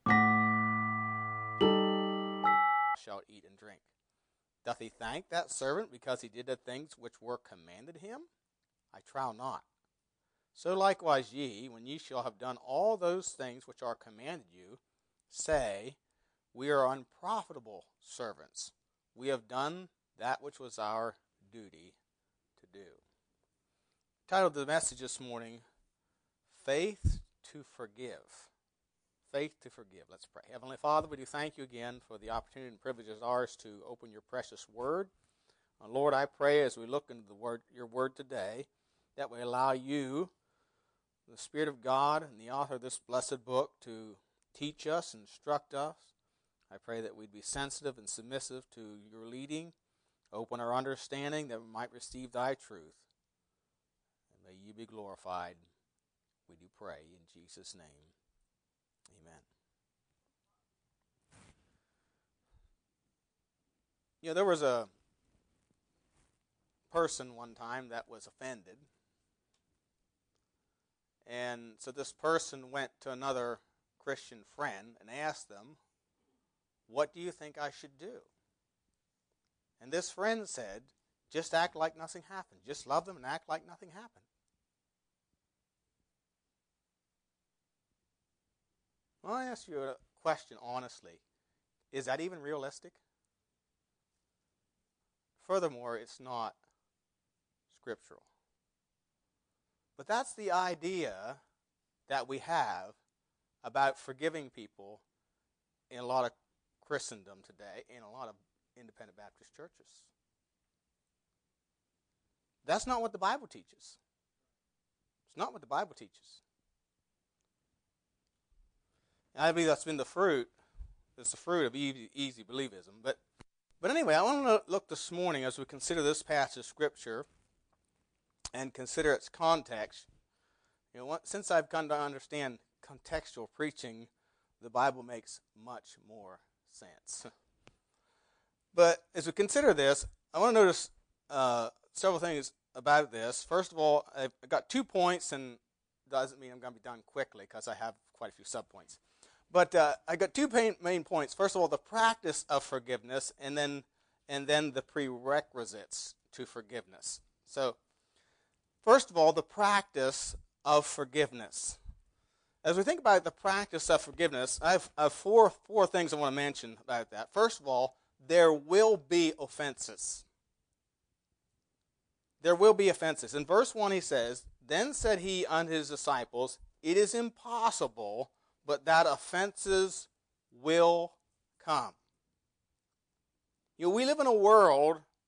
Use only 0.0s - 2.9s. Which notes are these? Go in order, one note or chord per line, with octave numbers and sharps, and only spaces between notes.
A2 F#5 D6 A#6 B6
G3 D#4 A4 F#7
G#5 E6 B6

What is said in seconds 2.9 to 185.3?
shalt eat and drink. Doth he thank that servant because he did the things which were commanded him? I trow not. So likewise ye, when ye shall have done all those things which are commanded you, say, We are unprofitable servants. We have done that which was our duty to do. Title of the message this morning, Faith to Forgive faith to forgive. Let's pray. Heavenly Father, we do thank you again for the opportunity and privilege as ours to open your precious word. Uh, Lord, I pray as we look into the word, your word today, that we allow you, the Spirit of God and the author of this blessed book, to teach us, instruct us. I pray that we'd be sensitive and submissive to your leading, open our understanding that we might receive thy truth. And may you be glorified. We do pray in Jesus' name. Amen. You know, there was a person one time that was offended. And so this person went to another Christian friend and asked them, What do you think I should do? And this friend said, Just act like nothing happened. Just love them and act like nothing happened. Well, I ask you a question honestly. Is that even realistic? Furthermore, it's not scriptural. But that's the idea that we have about forgiving people in a lot of Christendom today, in a lot of independent Baptist churches. That's not what the Bible teaches. It's not what the Bible teaches. I believe that's been the fruit. It's the fruit of easy, easy believism. But, but anyway, I want to look this morning as we consider this passage of Scripture and consider its context. You know, since I've come to understand contextual preaching, the Bible makes much more sense. But as we consider this, I want to notice uh, several things about this. First of all, I've got two points, and doesn't mean I'm going to be done quickly because I have quite a few subpoints. But uh, I got two main, main points. First of all, the practice of forgiveness, and then and then the prerequisites to forgiveness. So, first of all, the practice of forgiveness. As we think about the practice of forgiveness, I have, I have four four things I want to mention about that. First of all, there will be offenses. There will be offenses. In verse 1, he says, Then said he unto his disciples, It is impossible but that offenses will come. You know, we live in a world